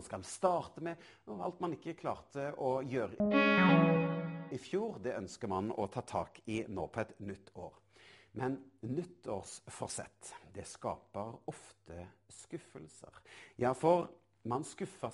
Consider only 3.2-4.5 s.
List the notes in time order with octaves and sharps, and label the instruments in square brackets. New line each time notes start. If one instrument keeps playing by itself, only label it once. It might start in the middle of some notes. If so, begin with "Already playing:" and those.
Already playing: [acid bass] G#3
[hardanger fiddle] C#4
[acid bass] F#3
E3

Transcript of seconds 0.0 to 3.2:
skal starte med, og alt man ikke klarte å gjøre